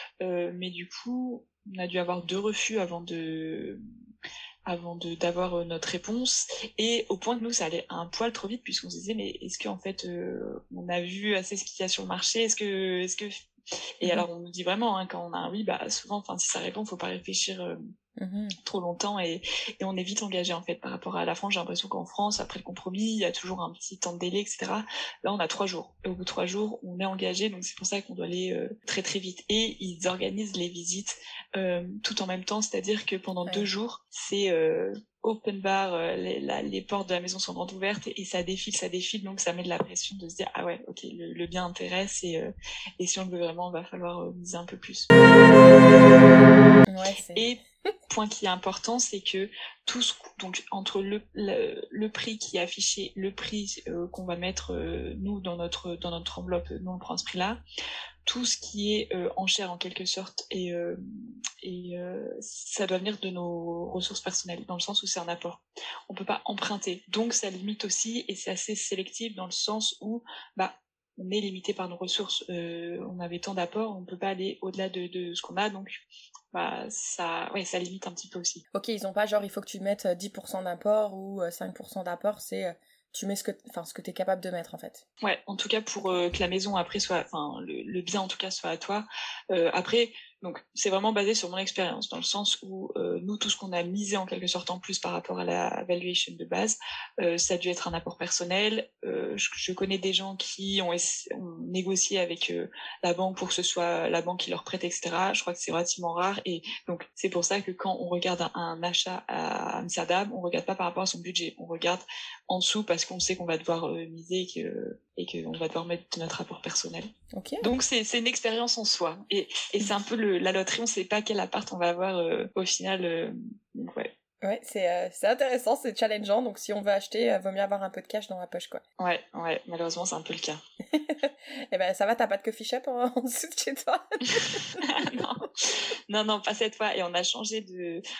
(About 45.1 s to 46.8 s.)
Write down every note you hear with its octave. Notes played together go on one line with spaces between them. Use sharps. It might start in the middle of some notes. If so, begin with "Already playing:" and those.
Already playing: C3 F3 G#3 A#4
C5